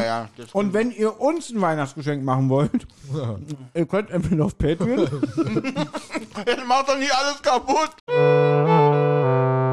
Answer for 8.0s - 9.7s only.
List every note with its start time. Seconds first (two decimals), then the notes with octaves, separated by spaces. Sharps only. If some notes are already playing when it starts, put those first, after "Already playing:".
8.10 D3 B4
8.66 E3 A4
8.80 D3
8.94 B4
9.23 C3